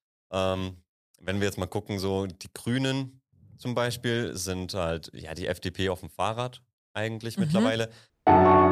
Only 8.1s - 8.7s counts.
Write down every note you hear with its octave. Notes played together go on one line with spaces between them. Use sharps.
F#2 D3 F#3 C#4 F#5 A5
A5 C#6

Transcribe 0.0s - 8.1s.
Ähm, wenn wir jetzt mal gucken, so die Grünen zum Beispiel sind halt, ja, die FDP auf dem Fahrrad eigentlich Mhm. mittlerweile.